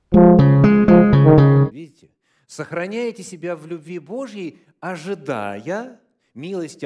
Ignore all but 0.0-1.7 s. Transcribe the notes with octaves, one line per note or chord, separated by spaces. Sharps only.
F3 G#3
C#3
G#3
F3 G#3
C#3
D#3
C#3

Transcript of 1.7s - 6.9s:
видите? Сохраняете себя в любви Божьей, ожидая милости